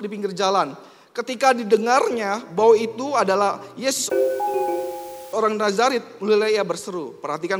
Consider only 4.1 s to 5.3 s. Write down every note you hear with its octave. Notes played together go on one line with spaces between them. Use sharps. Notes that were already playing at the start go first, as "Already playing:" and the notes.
F4 G4 C5
G#5
G4
F#4
F4 C5